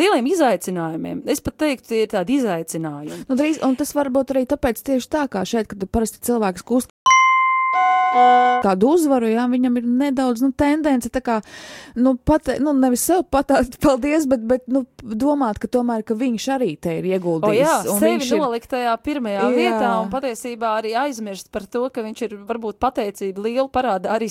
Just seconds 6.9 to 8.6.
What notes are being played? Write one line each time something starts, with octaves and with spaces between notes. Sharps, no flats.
C6 C7
F#5
B3 F#5